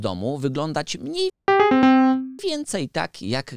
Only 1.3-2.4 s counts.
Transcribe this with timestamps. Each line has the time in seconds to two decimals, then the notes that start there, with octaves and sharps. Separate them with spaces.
1.48 G4
1.60 G#4
1.71 C4
1.83 C4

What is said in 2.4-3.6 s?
więcej tak, jak